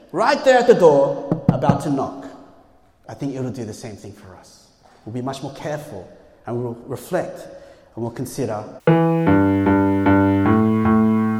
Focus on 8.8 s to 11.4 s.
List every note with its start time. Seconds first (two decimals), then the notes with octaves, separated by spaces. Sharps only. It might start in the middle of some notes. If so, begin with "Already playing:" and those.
8.87 E3
9.27 G2
9.66 G2
10.06 G2
10.45 A2
10.85 A2